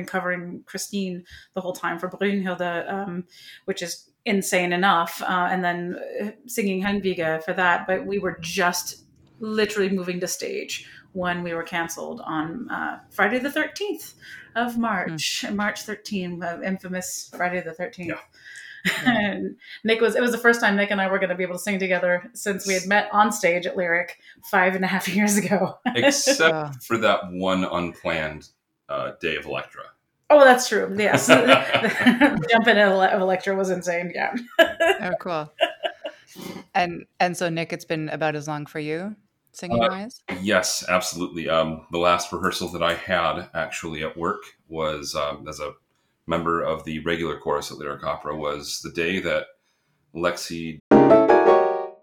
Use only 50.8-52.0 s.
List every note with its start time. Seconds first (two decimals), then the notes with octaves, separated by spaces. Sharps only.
50.91 C#3 D4 D#4 F4 G4 A#4
51.10 C#4 E4 A4 E5
51.28 E4 F#4 A4 A#4 D5 G#5
51.46 F#4 G4 A#4 C#5 D#5 C#6